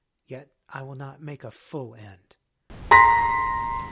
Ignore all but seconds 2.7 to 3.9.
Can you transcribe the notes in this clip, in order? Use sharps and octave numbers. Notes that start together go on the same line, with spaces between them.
A#5 C6 A#6 B6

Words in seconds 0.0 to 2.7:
yet I will not make a full end.